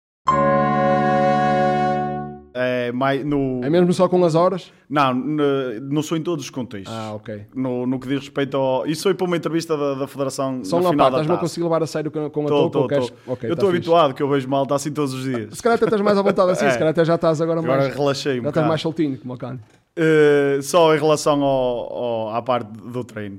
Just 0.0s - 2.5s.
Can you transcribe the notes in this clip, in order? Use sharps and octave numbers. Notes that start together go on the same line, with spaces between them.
D2 G#3 F#4 C#5 C6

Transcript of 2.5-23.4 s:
É mais no. É mesmo só com as horas? Não, no- não sou em todos os contextos. Ah, ok. No, no que diz respeito ao. Isso foi para uma entrevista da, da Federação. Só na parte, estás-me a taça. conseguir levar a sério com, com a Tô, ou queres- tô. Ok, eu tá estou habituado que eu vejo malta assim todos os dias. Se calhar até estás mais à vontade assim, É. se calhar até já estás agora Agora mais... relaxei um Já estás mais soltinho, como cano. Uh, só em relação ao, ao- à parte do treino.